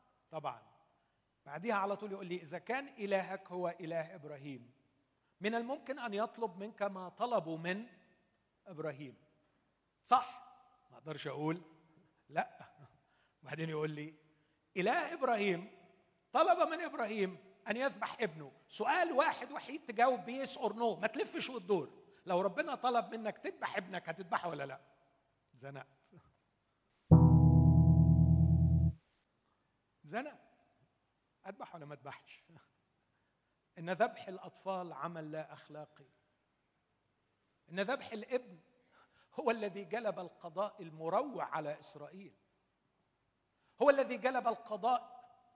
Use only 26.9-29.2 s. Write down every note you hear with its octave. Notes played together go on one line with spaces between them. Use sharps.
E2 B2 D#3 E3